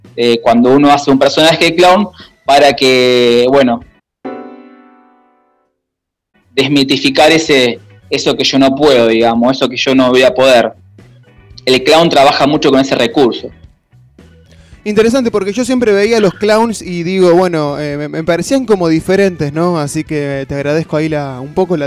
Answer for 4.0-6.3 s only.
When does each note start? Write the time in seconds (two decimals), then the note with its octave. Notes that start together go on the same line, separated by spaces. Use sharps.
4.25 B3 C4 D4 F#4 G4 A4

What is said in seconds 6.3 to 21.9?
desmitificar ese, eso que yo no puedo, digamos, eso que yo no voy a poder. El clown trabaja mucho con ese recurso. Interesante porque yo siempre veía a los clowns y digo, bueno, eh, me, me parecían como diferentes, ¿no? Así que te agradezco ahí la, un poco la